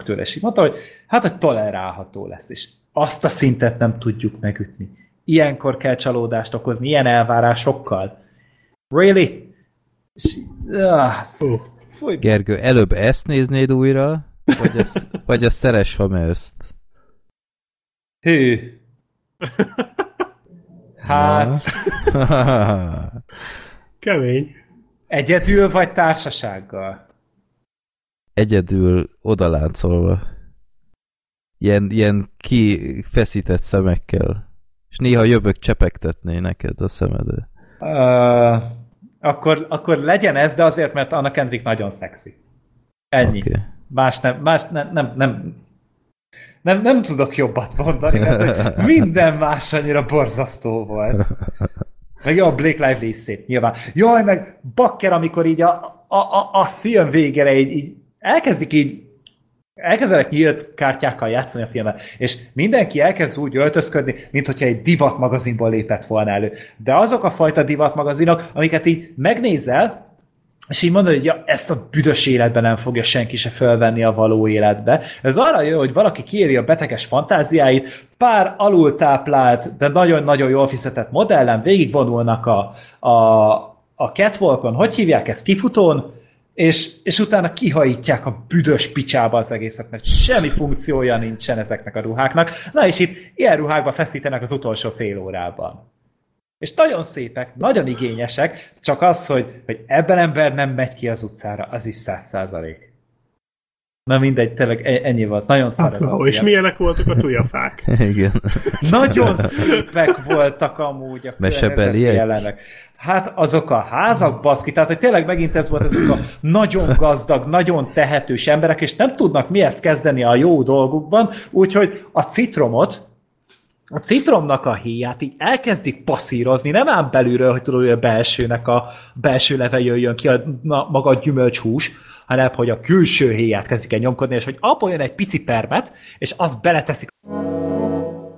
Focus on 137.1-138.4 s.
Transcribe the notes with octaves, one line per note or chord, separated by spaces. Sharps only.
F#2 E3 G#3
G#3
F#3 A3